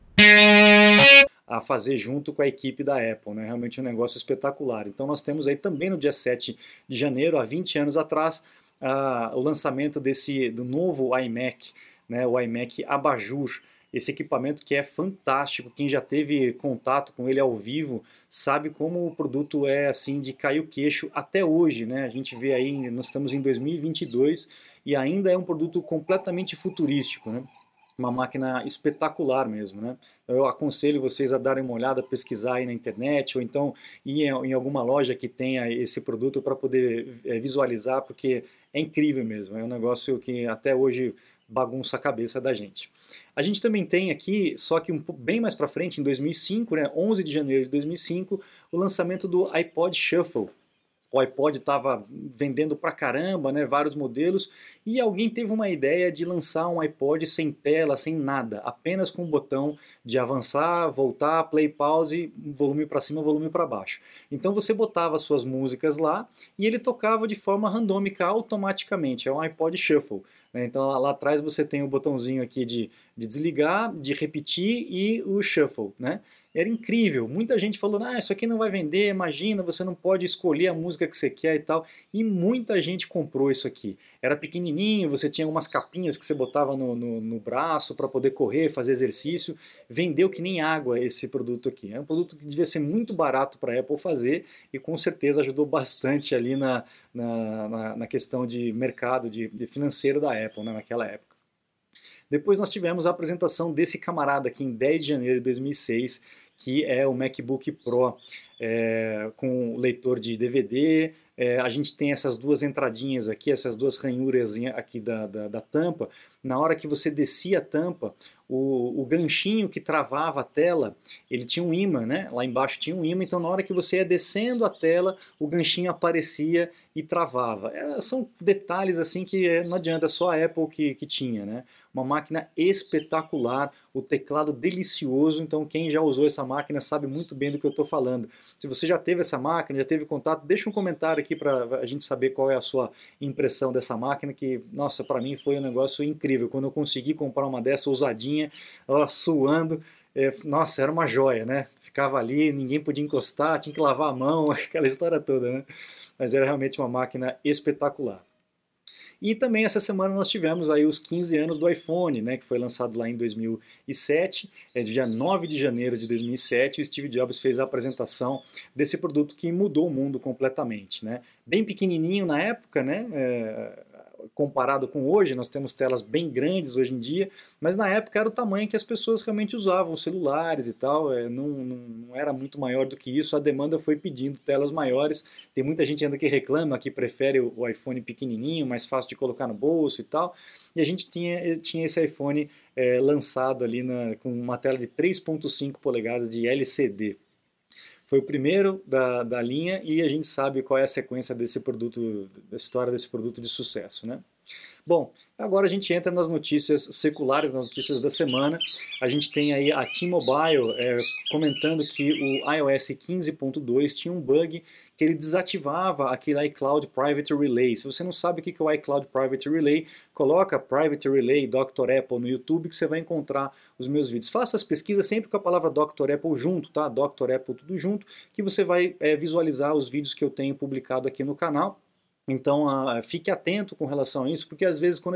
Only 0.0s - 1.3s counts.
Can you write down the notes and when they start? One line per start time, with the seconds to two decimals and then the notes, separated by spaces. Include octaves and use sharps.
0.19 G#3
0.98 C#4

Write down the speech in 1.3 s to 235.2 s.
a fazer junto com a equipe da Apple, né? realmente um negócio espetacular. Então nós temos aí também no dia 7 de janeiro, há 20 anos atrás, o lançamento desse do novo iMac, né? o iMac Abajur, esse equipamento que é fantástico, quem já teve contato com ele ao vivo sabe como o produto é assim de cair o queixo até hoje, né? A gente vê aí, nós estamos em 2022 e ainda é um produto completamente futurístico, né? Uma máquina espetacular mesmo, né? Eu aconselho vocês a darem uma olhada, pesquisar aí na internet, ou então ir em alguma loja que tenha esse produto para poder eh, visualizar, porque é incrível mesmo, é um negócio que até hoje bagunça a cabeça da gente. A gente também tem aqui, só que um bem mais para frente, em 2005, né, 11 de janeiro de 2005, o lançamento do iPod Shuffle, o iPod estava vendendo pra caramba, né, vários modelos, e alguém teve uma ideia de lançar um iPod sem tela, sem nada, apenas com o botão de avançar, voltar, play, pause, volume para cima, volume para baixo. Então você botava suas músicas lá e ele tocava de forma randômica automaticamente, é um iPod Shuffle. Né? Então lá, lá, atrás você tem o botãozinho aqui de, de desligar, de repetir e o Shuffle, né? Era incrível. Muita gente falou: ah, isso aqui não vai vender, imagina, você não pode escolher a música que você quer e tal. E muita gente comprou isso aqui. Era pequenininho, você tinha umas capinhas que você botava no, no, no braço para poder correr, fazer exercício. Vendeu que nem água esse produto aqui. É um produto que devia ser muito barato para a Apple fazer e com certeza ajudou bastante ali na, na, na, na questão de mercado, de, de financeiro da Apple né, naquela época. Depois nós tivemos a apresentação desse camarada aqui em 10 de janeiro de 2006, que é o MacBook Pro é, com leitor de DVD. É, a gente tem essas duas entradinhas aqui, essas duas ranhuras aqui da, da, da tampa. Na hora que você descia a tampa, o, o, ganchinho que travava a tela, ele tinha um imã, né? Lá embaixo tinha um imã, então na hora que você ia descendo a tela, o ganchinho aparecia e travava. É, são detalhes assim que é, não adianta, é só a Apple que, que tinha, né? Uma máquina espetacular, o teclado delicioso, então quem já usou essa máquina sabe muito bem do que eu estou falando. Se você já teve essa máquina, já teve contato, deixa um comentário aqui para a gente saber qual é a sua impressão dessa máquina, que, nossa, para mim foi um negócio incrível. Quando eu consegui comprar uma dessa ousadinha, ó, suando, é, nossa, era uma joia, né? Ficava ali, ninguém podia encostar, tinha que lavar a mão, aquela história toda, né? Mas era realmente uma máquina espetacular. E também essa semana nós tivemos aí os 15 anos do iPhone, né, que foi lançado lá em 2007, é dia 9 de janeiro de 2007, o Steve Jobs fez a apresentação desse produto que mudou o mundo completamente, né? Bem pequenininho na época, né? É, comparado com hoje, nós temos telas bem grandes hoje em dia, mas na época era o tamanho que as pessoas realmente usavam, celulares e tal, é, não, não, não, era muito maior do que isso, a demanda foi pedindo telas maiores, tem muita gente ainda que reclama, que prefere o iPhone pequenininho, mais fácil de colocar no bolso e tal, e a gente tinha, tinha esse iPhone é, lançado ali na, com uma tela de 3.5 polegadas de LCD, foi o primeiro da, da linha e a gente sabe qual é a sequência desse produto, da história desse produto de sucesso, né? Bom, agora a gente entra nas notícias seculares, nas notícias da semana. A gente tem aí a T-Mobile é, comentando que o iOS 15.2 tinha um bug que ele desativava aquele iCloud Private Relay. Se você não sabe o que é o iCloud Private Relay, coloca Private Relay Dr. Apple no YouTube que você vai encontrar os meus vídeos. Faça as pesquisas sempre com a palavra Dr. Apple junto, tá? Dr. Apple tudo junto, que você vai é, visualizar os vídeos que eu tenho publicado aqui no canal. Então fique atento com relação a isso, porque às vezes quando